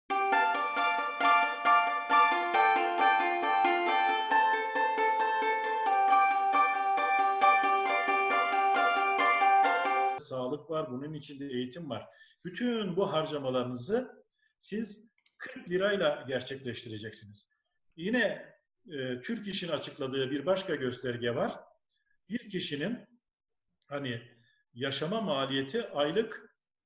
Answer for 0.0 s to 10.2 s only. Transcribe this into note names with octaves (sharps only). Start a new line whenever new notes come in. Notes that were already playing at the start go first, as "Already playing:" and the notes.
G4
F5 A5
D5
F5 A5 D6
D5
F5 A5 D6
D5
F5 A5 D6
D5
F5 A5 D6
F4
A4 D5 G5
F4
A4 D5 G5
F4
A4 D5 G5
F4
A4 D5 G5
A4
C5 A5
A4
C5 A5
A4
C5 A5
A4
C5 A5
G4
D5 G5 D6
G4
D5 G5 D6
G4
D5 G5 D6
G4
D5 G5 D6
G4
D5 F5 C6
G4
D5 F5 C6
G4
D5 F5 C6
G4
D5 F5 C6
G4
C5 F5 A5
G4